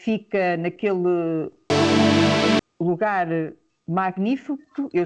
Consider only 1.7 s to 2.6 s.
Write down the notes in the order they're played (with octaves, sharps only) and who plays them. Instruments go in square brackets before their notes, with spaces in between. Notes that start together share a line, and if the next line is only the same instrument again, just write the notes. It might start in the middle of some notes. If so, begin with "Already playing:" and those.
Already playing: [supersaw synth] G2 D3 A3 E4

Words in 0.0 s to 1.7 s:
fica naquele